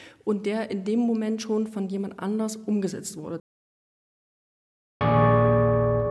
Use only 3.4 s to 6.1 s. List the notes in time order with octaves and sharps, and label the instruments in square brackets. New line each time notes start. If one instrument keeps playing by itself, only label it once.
[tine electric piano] A#1 D#2 G#4 D5 C#6